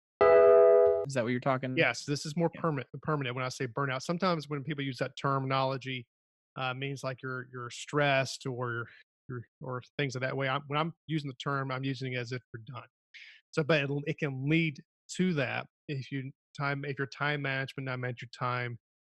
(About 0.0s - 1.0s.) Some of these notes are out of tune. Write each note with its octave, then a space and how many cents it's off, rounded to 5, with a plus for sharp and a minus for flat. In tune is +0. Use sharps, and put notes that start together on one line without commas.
G#4 -25 B4 +0 E5 +0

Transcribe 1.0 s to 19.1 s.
Is that what you're talking? Yes, this is more yeah. permanent. Permanent when I say burnout. Sometimes when people use that terminology, uh, means like you're you're stressed or you're, or things of that way. I'm, when I'm using the term, I'm using it as if you're done. So, but it, it can lead to that if you time if your time management not manage your time